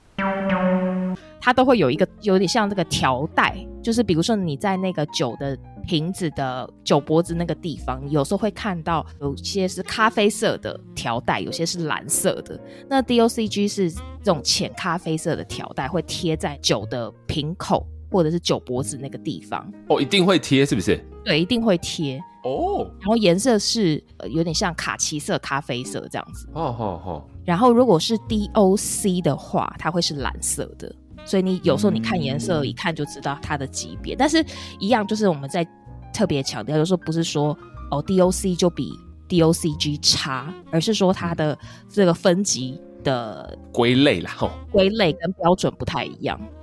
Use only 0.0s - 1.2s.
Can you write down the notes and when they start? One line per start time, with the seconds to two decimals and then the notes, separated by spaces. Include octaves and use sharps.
0.18 G3
0.49 F#3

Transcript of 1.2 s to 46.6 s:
它都会有一个有点像这个条带，就是比如说你在那个酒的。瓶子的酒脖子那个地方，你有时候会看到有些是咖啡色的条带，有些是蓝色的。那 DOCG 是这种浅咖啡色的条带，会贴在酒的瓶口或者是酒脖子那个地方。哦，一定会贴，是不是？对，一定会贴。哦，然后颜色是有点像卡其色、咖啡色这样子。哦哦哦。然后如果是 DOC 的话，它会是蓝色的。所以你有时候你看颜色，一看就知道它的级别，嗯、但是一样就是我们在特别强调，就是说不是说 哦 DOC 就比 DOCG 差，而是说它的这个分级的归类啦，吼，归类跟标准不太一样。